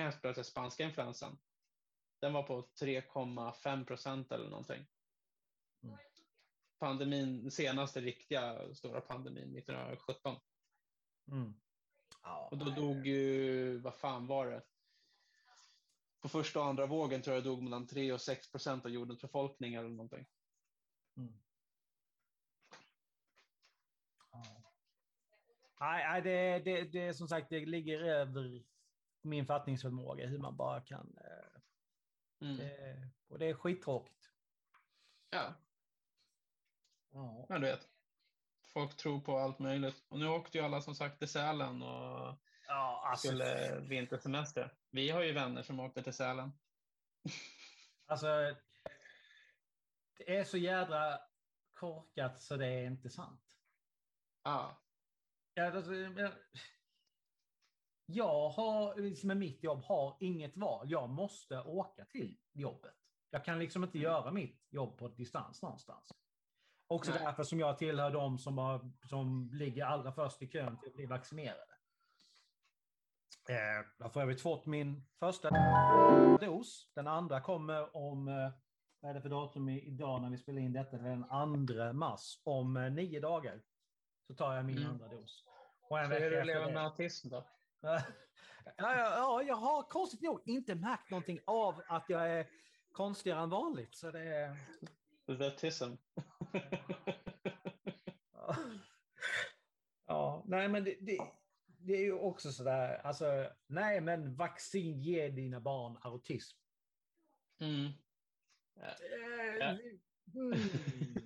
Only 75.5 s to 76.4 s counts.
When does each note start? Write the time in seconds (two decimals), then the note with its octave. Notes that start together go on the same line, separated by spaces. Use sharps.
75.51 F1 D#5 G5 G#6
75.71 G#5 B5 F#6
75.90 G3 E4 A4 A#4
76.09 D3 C4 F4